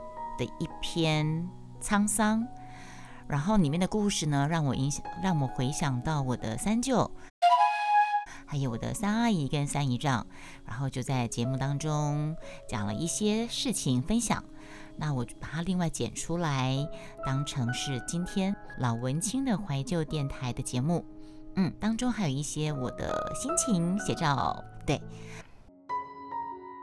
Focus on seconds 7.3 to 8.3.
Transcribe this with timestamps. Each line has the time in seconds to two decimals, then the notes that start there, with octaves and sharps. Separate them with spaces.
7.42 F5
7.50 B5
7.58 G#5